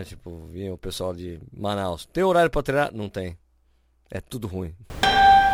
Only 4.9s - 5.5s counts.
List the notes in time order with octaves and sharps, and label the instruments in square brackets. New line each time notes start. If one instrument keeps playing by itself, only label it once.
[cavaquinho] G5